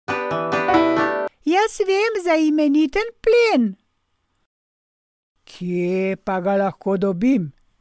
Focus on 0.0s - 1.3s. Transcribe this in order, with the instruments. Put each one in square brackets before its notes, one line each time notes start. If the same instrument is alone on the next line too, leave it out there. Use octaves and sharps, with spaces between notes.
[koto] B3 D4 G4 B4
E3
B3 D4 G4 B4
[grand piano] F#4
[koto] B2 [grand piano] E4
[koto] A3 D4 G4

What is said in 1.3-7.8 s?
jaz vem za imeniten plen. Kje pa ga lahko dobim?